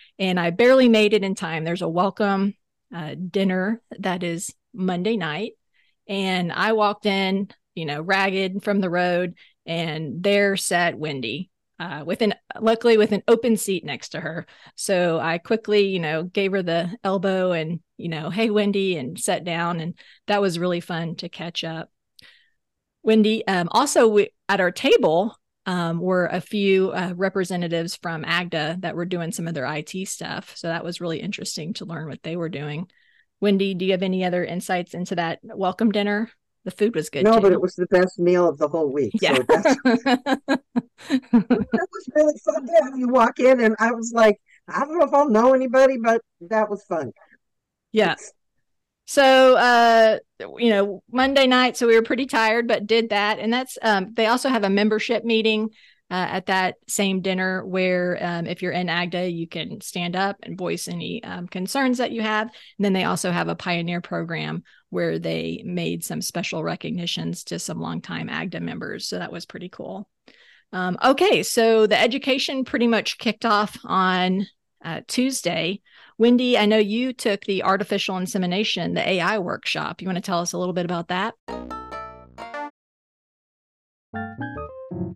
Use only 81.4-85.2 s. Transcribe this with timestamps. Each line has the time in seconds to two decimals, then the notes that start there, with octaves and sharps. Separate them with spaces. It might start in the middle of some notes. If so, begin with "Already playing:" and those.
81.48 B1 D#5 G#5 A#5
81.71 A4
81.92 A4 D5 E5
82.38 A#3 F#4 F5
82.54 D4
84.13 G2 A3 F5 G5 F6 A6
84.38 A#2 C4 D4 G#5 G6 G#6
84.55 D#2 A4 D5 D#6
84.69 C5
84.91 F#2 A2 C#3 F3 F#3 E4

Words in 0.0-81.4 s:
and I barely made it in time. There's a welcome uh, dinner that is Monday night, and I walked in, you know, ragged from the road, and there sat Wendy uh, with an luckily with an open seat next to her. So I quickly, you know, gave her the elbow and you know, hey Wendy, and sat down, and that was really fun to catch up. Wendy, um, also we, at our table um, were a few uh, representatives from AGDA that were doing some of their IT stuff. So that was really interesting to learn what they were doing. Wendy, do you have any other insights into that welcome dinner? The food was good. No, too. but it was the best meal of the whole week. Yeah. So that's, that was really fun to have you walk in, and I was like, I don't know if I'll know anybody, but that was fun. yeah. So, uh, you know, Monday night, so we were pretty tired, but did that. And that's, um, they also have a membership meeting uh, at that same dinner where um, if you're in AGDA, you can stand up and voice any um, concerns that you have. And then they also have a pioneer program where they made some special recognitions to some longtime AGDA members. So that was pretty cool. Um, okay, so the education pretty much kicked off on uh, Tuesday. Wendy, I know you took the artificial insemination, the AI workshop. You want to tell us a little bit about that?